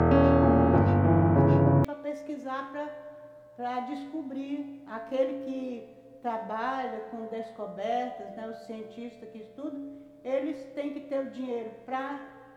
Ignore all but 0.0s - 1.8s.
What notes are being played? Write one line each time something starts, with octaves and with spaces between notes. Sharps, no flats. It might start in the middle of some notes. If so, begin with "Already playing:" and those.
Already playing: E1
C#4
A#2
G1
E3
C#3
C#3